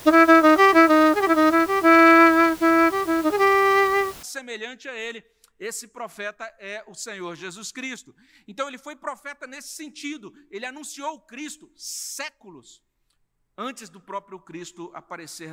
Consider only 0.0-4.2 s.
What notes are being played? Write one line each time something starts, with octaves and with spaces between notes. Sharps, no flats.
D#4
E4
E4
D#4
G4
E4
D#4
G#4
G4
E4
D#4
E4
G4
E4
E4
G4
E4
D#4
G#4
G4